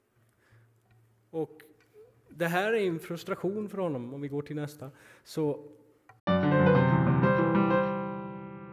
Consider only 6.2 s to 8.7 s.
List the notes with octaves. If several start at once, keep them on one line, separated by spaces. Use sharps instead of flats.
F#2 D5
D3
C5
F#2
B4
C3 C5
E2
C3
G3 C5
E3
G3
C5